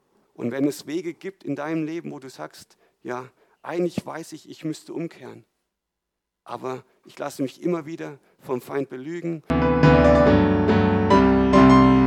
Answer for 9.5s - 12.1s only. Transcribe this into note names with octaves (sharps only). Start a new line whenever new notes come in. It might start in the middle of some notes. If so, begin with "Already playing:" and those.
Already playing: D2 C3 E3 B3
B4
D2 C3 E3 B3 B4
D5
D5
D5
G2 F#3 A3
G2 F#3 A3
C2 C3 G3 B5
C2 C3 G3 C6
C6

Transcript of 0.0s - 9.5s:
Und wenn es Wege gibt in deinem Leben, wo du sagst, ja, eigentlich weiß ich, ich müsste umkehren, aber ich lasse mich immer wieder vom Feind belügen